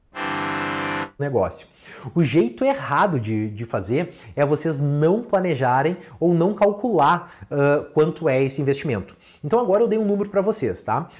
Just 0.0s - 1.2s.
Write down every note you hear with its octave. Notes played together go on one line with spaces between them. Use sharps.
G2 D3 E3 C4 D4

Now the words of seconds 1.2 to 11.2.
negócio. O jeito errado de, de fazer é vocês não planejarem ou não calcular uh, quanto é esse investimento. Então agora eu dei um número para vocês, tá?